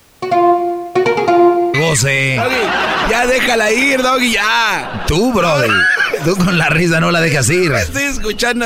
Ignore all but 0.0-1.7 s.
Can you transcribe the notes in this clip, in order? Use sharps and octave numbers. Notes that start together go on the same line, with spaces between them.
F#4
F4
F#4
A#4
G#4
F4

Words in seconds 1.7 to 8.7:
goce. Doggy, ya déjala ir, Doggy, ya. Tú, Brody. Tú con la risa no la dejas ir. Estoy escuchando